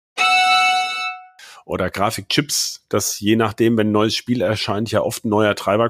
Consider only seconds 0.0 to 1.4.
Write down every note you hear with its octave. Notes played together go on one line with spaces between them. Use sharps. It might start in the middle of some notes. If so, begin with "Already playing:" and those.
F#5 E6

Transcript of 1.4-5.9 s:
oder Grafikchips, dass je nachdem, wenn ein neues Spiel erscheint, ja oft ein neuer Treiber